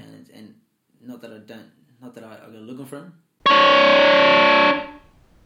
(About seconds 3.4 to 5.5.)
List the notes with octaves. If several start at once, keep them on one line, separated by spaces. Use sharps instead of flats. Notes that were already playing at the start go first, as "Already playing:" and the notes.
D4 C#5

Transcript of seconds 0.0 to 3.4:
And and not that I don't, not that I, I go looking for them,